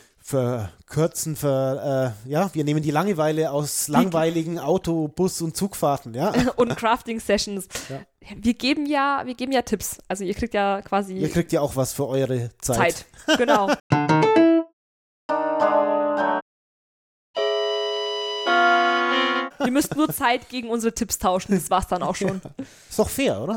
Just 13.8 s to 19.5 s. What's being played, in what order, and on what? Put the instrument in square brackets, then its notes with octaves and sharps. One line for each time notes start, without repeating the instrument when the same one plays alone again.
[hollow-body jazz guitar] D3
D#3
A4
E4
[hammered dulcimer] D#3 D4
D3 G#3 D4 G#4
F#3 A3 G5 G#5
[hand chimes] G#4 C#5 E5 [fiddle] B5
[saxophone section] B3 C#4 F4 [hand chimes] F5 F6
[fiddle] C4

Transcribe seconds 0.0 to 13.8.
verkürzen, ver, äh, ja, wir nehmen die Langeweile aus langweiligen Auto-, Bus- und Zugfahrten, ja. und Crafting-Sessions. Ja. Wir geben ja, wir geben ja Tipps. Also ihr kriegt ja quasi Ihr kriegt ja auch was für eure Zeit. Zeit. Genau.